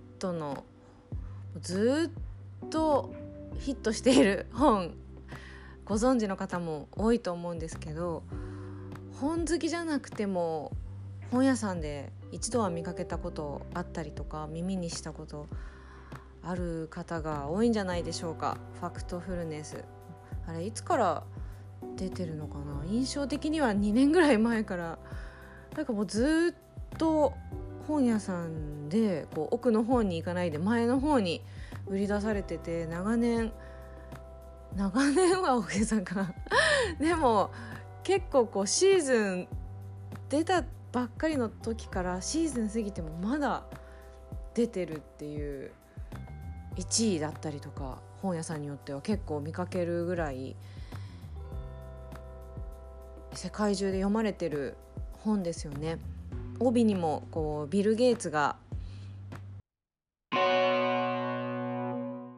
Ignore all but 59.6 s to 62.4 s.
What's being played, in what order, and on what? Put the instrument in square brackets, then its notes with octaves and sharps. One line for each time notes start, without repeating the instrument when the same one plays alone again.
[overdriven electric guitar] B2 F#4 [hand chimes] C#5 C6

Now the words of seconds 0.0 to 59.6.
トのずっとヒットしている本ご存知の方も多いと思うんですけど本好きじゃなくても本屋さんで一度は見かけたことあったりとか耳にしたことある方が多いんじゃないでしょうか。ファクトフルネス。あれいつから出てるのかな？印象的には2年ぐらい前から。なんかもうずっと本屋さんでこう奥の方に行かないで前の方に売り出されてて長年長年は大げさかな。でも結構こうシーズン出たばっかりの時からシーズン過ぎてもまだ出てるっていう 1位だったりとか本屋さんによっては結構見かけるぐらい 世界中で読まれてる本ですよね。帯にもこうビル・ゲイツが